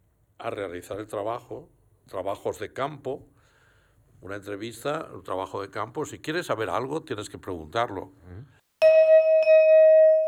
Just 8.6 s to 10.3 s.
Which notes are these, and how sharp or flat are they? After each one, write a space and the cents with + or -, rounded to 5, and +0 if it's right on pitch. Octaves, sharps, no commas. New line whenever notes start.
D#5 +35
D#5 +25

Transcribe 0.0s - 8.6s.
a realizar el trabajo, trabajos de campo, una entrevista, un trabajo de campo. Si quieres saber algo, tienes que preguntarlo.